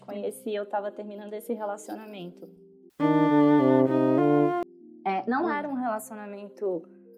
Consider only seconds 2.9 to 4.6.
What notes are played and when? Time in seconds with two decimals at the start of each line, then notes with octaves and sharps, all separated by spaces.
3.00 D#3 D4
3.30 D3
3.59 C3
3.88 C3 D#4
4.18 D3 F4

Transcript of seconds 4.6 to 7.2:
É, não uhum. era um relacionamento